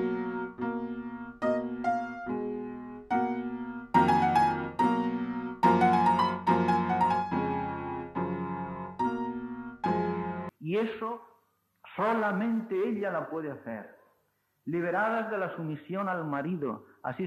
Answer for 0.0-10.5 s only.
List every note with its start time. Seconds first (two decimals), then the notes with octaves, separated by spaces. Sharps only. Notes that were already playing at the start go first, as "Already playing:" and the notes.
Already playing: B2 F#3 A#3
0.58 B2 A#3
1.42 B2 A#3 D#5
1.84 F5
2.26 B2 G#3
3.11 B2 A#3 F#5
3.94 F2 D#3 F#3 A#3 A#5
4.08 G#5
4.22 F#5
4.35 G#5
4.79 B2 F#3 A#3 A#5
5.63 F#2 F3 A#3 A#5
5.81 F#5
5.93 G#5
6.06 A#5
6.19 B5
6.47 F#2 F3 A#3 A#5
6.68 G#5
6.89 F#5
7.01 A#5
7.10 G#5
7.31 F2 C#3 G#3
8.15 F#2 C#3 F3
8.99 B2 A#3 A#5
9.84 F#2 F3 G#3 G#5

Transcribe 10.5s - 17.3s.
Y eso solamente ella la puede hacer. Liberadas de la sumisión al marido, así